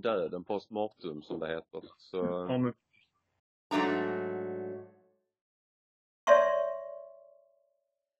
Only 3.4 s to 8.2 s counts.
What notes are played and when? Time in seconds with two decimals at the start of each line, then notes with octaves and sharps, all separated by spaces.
3.71 G#2 F#3 A3 D4 A#5
6.27 C#5 D5 E5 C6 C#6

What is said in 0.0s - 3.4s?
döden, post mortum som det heter. Så, Ja, men,